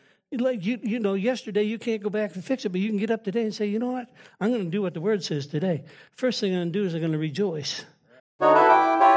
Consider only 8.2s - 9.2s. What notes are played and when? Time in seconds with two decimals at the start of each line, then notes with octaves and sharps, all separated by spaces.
8.41 D3 D#4 F#4 C#5
8.54 E4 F#4 A4 B4 E5
8.69 E4 G5 D6
9.00 E4 F4 G4 C#5